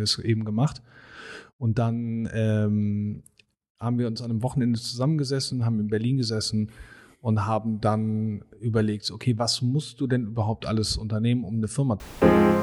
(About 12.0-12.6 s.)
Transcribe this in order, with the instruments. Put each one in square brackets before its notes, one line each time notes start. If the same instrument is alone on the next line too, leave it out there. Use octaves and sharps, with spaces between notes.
[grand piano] G#2 F3 G#3 C4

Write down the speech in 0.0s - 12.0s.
es eben gemacht. Und dann ähm, haben wir uns an einem Wochenende zusammengesessen, haben in Berlin gesessen und haben dann überlegt, okay, was musst du denn überhaupt alles unternehmen, um eine Firma